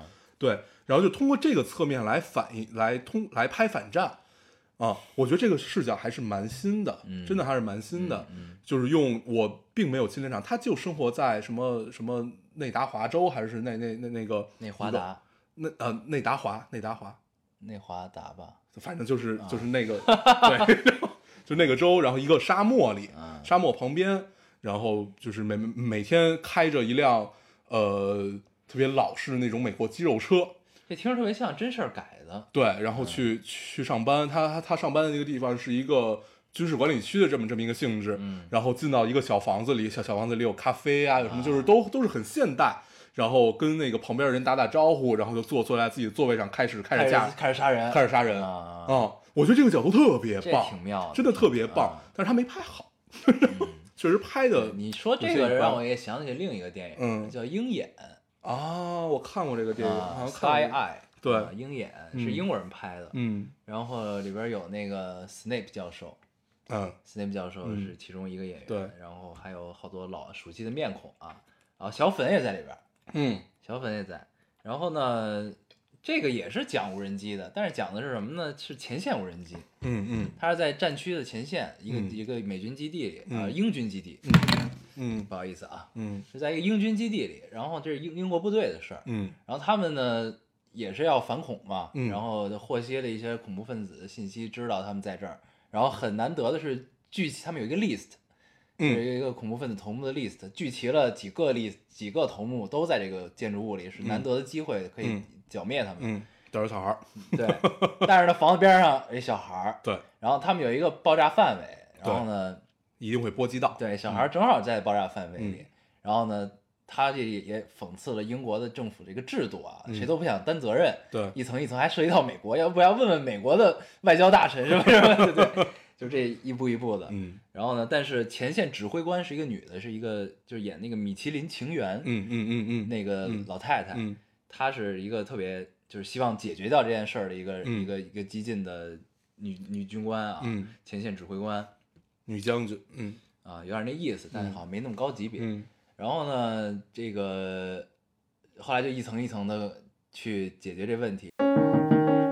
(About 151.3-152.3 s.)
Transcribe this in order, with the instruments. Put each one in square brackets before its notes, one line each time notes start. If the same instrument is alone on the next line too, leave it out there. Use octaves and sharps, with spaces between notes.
[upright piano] C#4
D#3
D#3
D#3
C#4